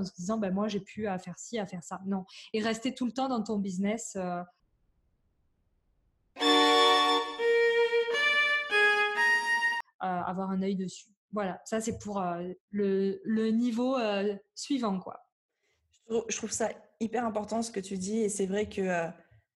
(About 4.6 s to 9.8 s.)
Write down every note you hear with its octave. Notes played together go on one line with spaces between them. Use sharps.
D4 F#4 A#4 C#6 A6
A#4
D5
G#4 G#5
A#5